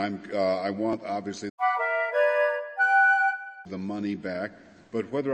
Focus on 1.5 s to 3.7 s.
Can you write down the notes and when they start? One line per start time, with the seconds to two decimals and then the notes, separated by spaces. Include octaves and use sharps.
1.59 F#5 B5 D6
1.78 A#4 E5
2.12 B4 D5 A#5 G#6
2.77 G5 F#6